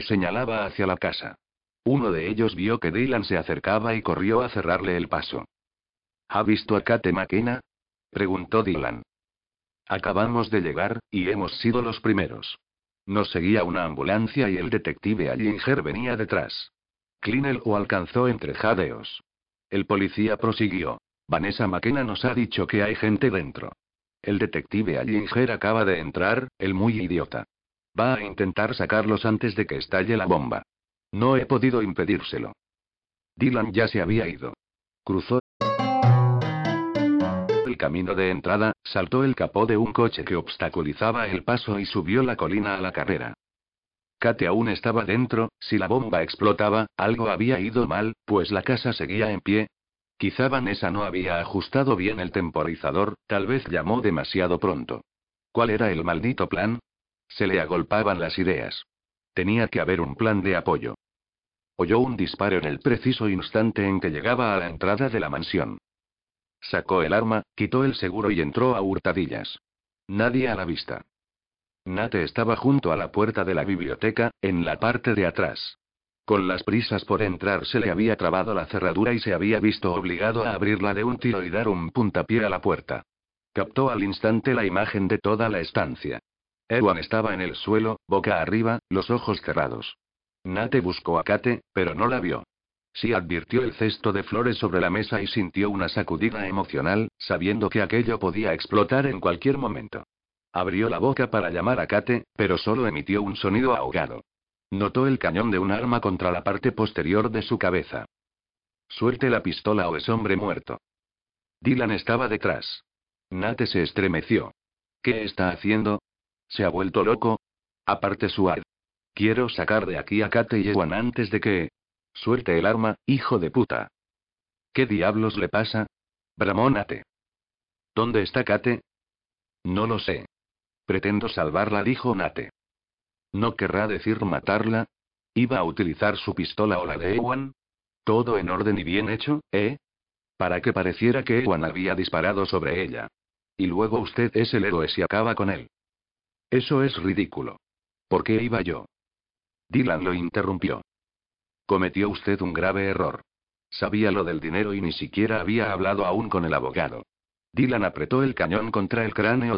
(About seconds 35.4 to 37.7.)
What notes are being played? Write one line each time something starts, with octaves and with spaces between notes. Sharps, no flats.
C#5
C4
B2
D#3
E4
D4
F#2
A4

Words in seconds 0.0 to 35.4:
señalaba hacia la casa. Uno de ellos vio que Dylan se acercaba y corrió a cerrarle el paso. ¿Ha visto a Kate McKenna? preguntó Dylan. Acabamos de llegar, y hemos sido los primeros. Nos seguía una ambulancia y el detective Allinger venía detrás. Klinel o alcanzó entre jadeos. El policía prosiguió. Vanessa McKenna nos ha dicho que hay gente dentro. El detective Allinger acaba de entrar, el muy idiota. Va a intentar sacarlos antes de que estalle la bomba. No he podido impedírselo. Dylan ya se había ido. Cruzó